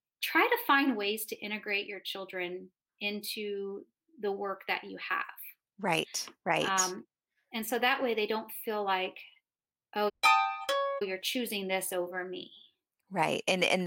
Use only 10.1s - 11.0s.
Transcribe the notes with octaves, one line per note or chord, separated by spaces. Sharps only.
G5 A5 D#6
C#5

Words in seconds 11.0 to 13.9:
you're choosing this over me. Right. And and